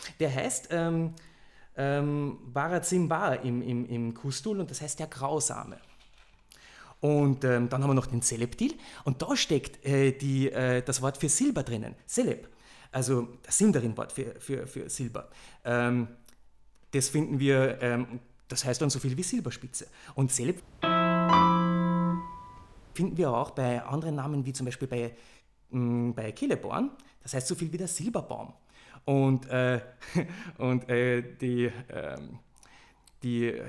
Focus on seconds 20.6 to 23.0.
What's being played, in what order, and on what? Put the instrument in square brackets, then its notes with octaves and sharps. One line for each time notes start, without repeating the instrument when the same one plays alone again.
[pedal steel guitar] F3 E4 E5
[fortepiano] B5 D6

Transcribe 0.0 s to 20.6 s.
Der heißt ähm, ähm, Barazimba im, im, im Kustul und das heißt der Grausame. Und ähm, dann haben wir noch den Seleptil und da steckt äh, die, äh, das Wort für Silber drinnen, Seleb, also das Sindarin-Wort für, für, für Silber. Ähm, das finden wir, ähm, das heißt dann so viel wie Silberspitze. Und Celeb